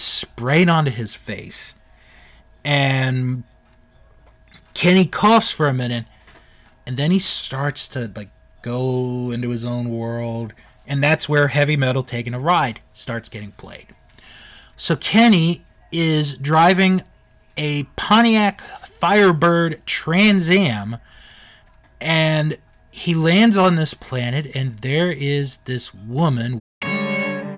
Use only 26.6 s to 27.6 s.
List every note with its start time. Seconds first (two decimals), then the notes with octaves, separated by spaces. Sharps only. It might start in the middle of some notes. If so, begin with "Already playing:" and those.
26.83 D3 G3 G#3 C#5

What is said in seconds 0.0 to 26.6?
sprayed onto his face and Kenny coughs for a minute, and then he starts to like go into his own world, and that's where heavy metal taking a ride starts getting played. So Kenny is driving a Pontiac Firebird Trans Am, and he lands on this planet, and there is this woman